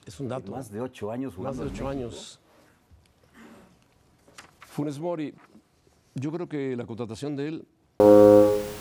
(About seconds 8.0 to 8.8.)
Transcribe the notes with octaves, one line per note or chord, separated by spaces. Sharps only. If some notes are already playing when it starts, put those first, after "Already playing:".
Already playing: G#2